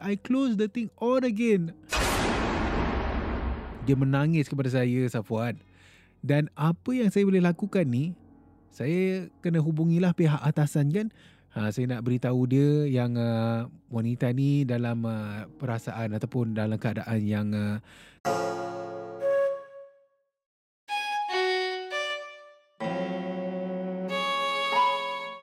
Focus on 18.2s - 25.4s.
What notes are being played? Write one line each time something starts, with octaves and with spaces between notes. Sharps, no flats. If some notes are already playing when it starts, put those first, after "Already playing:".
A2 C#3 F3
C#5
G#5
F#4
D5
F2 A2 F#3
G#4 C#5
A#5 B5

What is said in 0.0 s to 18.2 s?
I close the thing on again. Dia menangis kepada saya, Safuan. Dan apa yang saya boleh lakukan ni, saya kena hubungilah pihak atasan kan. Ha, saya nak beritahu dia yang uh, wanita ni dalam uh, perasaan ataupun dalam keadaan yang uh,